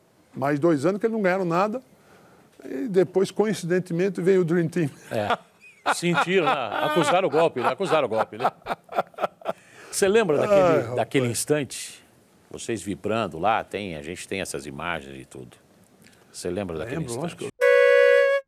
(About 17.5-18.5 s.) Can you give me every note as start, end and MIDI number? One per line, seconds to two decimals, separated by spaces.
17.61 18.26 71
17.61 18.36 73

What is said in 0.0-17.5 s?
Mais dois anos que eles não ganharam nada. E depois, coincidentemente, veio o Dream Team. É. Sentiram, né? acusaram o golpe, né? acusaram o golpe, né? Você lembra daquele, Ai, daquele instante? Vocês vibrando lá, tem, a gente tem essas imagens e tudo. Você lembra daquele Lembro, lógico instante?